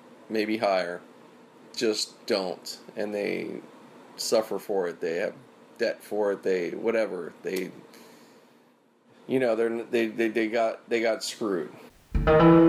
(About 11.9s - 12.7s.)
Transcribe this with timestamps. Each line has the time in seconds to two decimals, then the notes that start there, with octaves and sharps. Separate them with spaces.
12.15 D3
12.27 D#3
12.39 E3